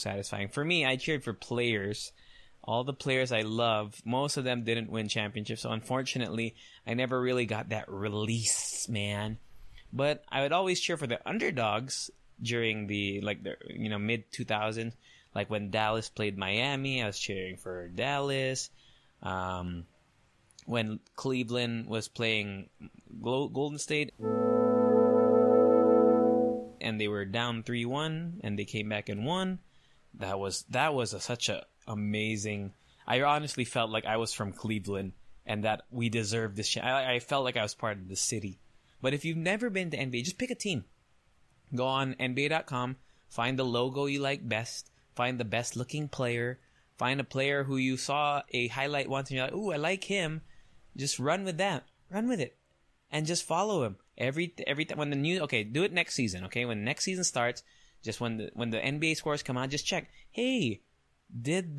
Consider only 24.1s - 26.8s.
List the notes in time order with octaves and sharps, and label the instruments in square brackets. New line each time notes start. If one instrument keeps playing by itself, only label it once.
[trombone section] A2 B3 [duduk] A4